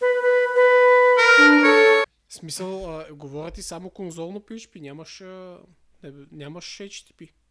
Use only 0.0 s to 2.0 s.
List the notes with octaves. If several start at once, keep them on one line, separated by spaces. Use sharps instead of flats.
B4
B4
B4
A#4
D4
A4 C#5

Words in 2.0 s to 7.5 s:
Смисъл, а, говоря ти само конзолно PHP, нямаш, а, не, нямаш HTTP.